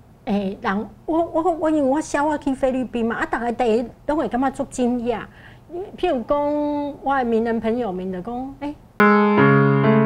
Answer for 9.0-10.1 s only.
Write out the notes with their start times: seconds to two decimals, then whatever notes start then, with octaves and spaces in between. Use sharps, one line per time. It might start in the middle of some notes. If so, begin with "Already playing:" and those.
Already playing: G#3 A4
9.37 C#3
9.84 A3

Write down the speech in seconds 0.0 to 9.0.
诶、人我我我因为我小我去菲律宾嘛，啊，大家第一拢会感觉足惊讶。譬如讲，我的名人朋友们就讲，诶、